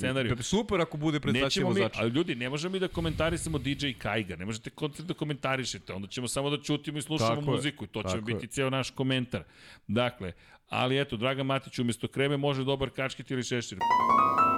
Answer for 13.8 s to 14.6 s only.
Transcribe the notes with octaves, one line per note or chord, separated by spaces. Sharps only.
A#5
B5
C6
C#6
D#6
E6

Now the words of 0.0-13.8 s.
biti. scenariju. Da super ako bude prezentacija mi, vozača. ali ljudi, ne možemo mi da komentarisamo DJ Kajga, ne možete koncert da komentarišete, onda ćemo samo da čutimo i slušamo Tako muziku i to će biti ceo naš komentar. Dakle, ali eto, Draga Matić, umjesto kreme može dobar kačkit ili šešir.